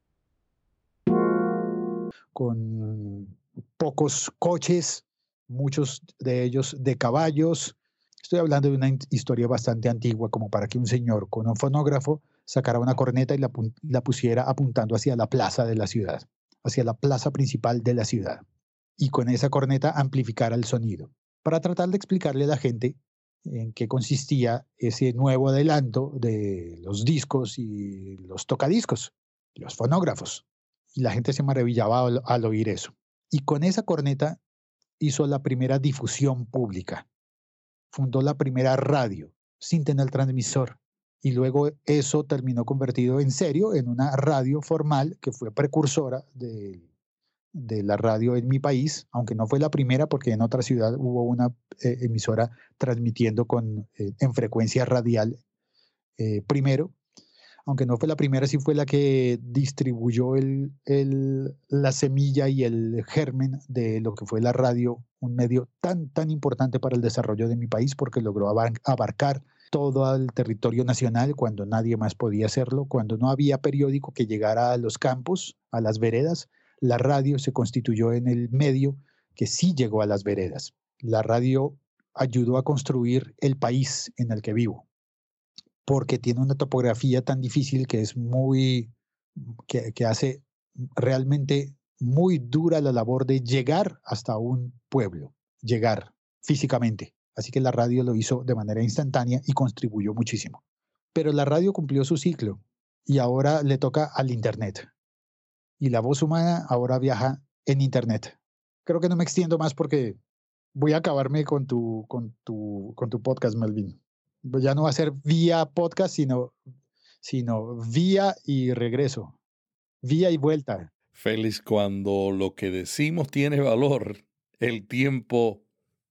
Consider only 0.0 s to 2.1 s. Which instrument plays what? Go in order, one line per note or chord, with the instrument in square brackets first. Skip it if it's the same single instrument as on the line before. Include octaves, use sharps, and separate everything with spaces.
[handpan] F3 G#3 A#3 F4 F#4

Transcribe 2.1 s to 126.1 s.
con pocos coches, muchos de ellos de caballos, Estoy hablando de una historia bastante antigua, como para que un señor con un fonógrafo sacara una corneta y la, pusiera apuntando hacia la plaza de la ciudad, hacia la plaza principal de la ciudad, y con esa corneta amplificara el sonido, para tratar de explicarle a la gente en qué consistía ese nuevo adelanto de los discos y los tocadiscos, los fonógrafos. Y la gente se maravillaba al, al oír eso. Y con esa corneta hizo la primera difusión pública fundó la primera radio sin tener transmisor. Y luego eso terminó convertido en serio en una radio formal que fue precursora de, la radio en mi país, aunque no fue la primera porque en otra ciudad hubo una eh, emisora transmitiendo con, eh, en frecuencia radial eh, primero, aunque no fue la primera, sí fue la que distribuyó el, la semilla y el germen de lo que fue la radio, un medio tan, tan importante para el desarrollo de mi país porque logró abarcar todo el territorio nacional cuando nadie más podía hacerlo, cuando no había periódico que llegara a los campos, a las veredas, la radio se constituyó en el medio que sí llegó a las veredas. La radio ayudó a construir el país en el que vivo porque tiene una topografía tan difícil que es muy, que, hace realmente muy dura la labor de llegar hasta un pueblo, llegar físicamente. Así que la radio lo hizo de manera instantánea y contribuyó muchísimo. Pero la radio cumplió su ciclo y ahora le toca al Internet. Y la voz humana ahora viaja en Internet. Creo que no me extiendo más porque voy a acabarme con tu, con tu, con tu podcast, Melvin ya no va a ser vía podcast, sino, sino vía y regreso, vía y vuelta. Félix, cuando lo que decimos tiene valor, el tiempo